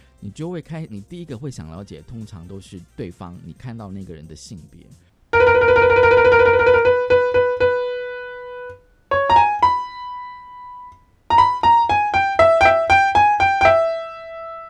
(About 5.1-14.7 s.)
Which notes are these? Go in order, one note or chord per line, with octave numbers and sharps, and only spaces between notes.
A#4
B4
A#4
B4
A#4
B4
A#4
B4
A#4
B4
A#4
B4
A#4
B4
A#4
B4
A#4
B4
A#4
B4
A#4
B4
B4
B4
B4
C#5
A#5
G#5
B5
A#5
B5
A#5
G#5
G5
E5
G5
E5
G5
G#5
G5
G5
E5